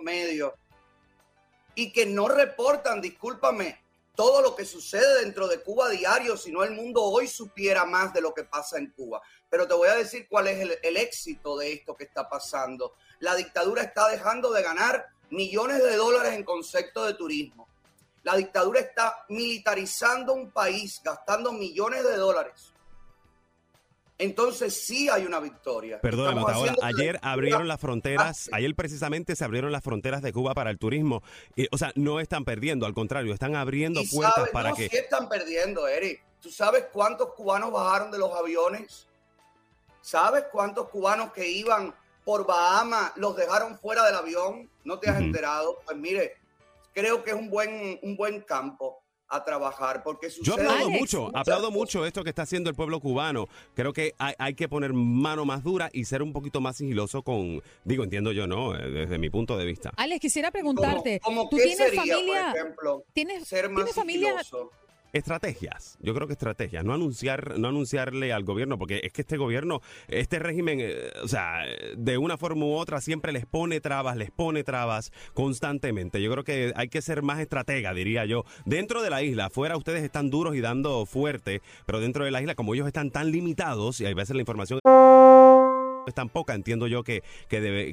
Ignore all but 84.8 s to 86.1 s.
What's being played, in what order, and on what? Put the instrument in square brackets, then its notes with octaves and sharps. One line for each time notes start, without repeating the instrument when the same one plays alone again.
[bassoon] C4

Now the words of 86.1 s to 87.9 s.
es tan poca, entiendo yo que, que, debe,